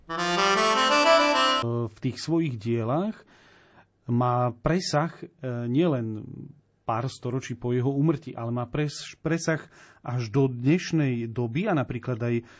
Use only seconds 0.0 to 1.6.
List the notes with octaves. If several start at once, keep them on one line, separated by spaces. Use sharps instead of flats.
E3
F3
G3
A3
C4
D4
E4
D4
C4